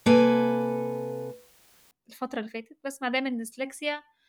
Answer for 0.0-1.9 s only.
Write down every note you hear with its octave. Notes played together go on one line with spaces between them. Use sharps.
C3 A#3 A4 B4 G#5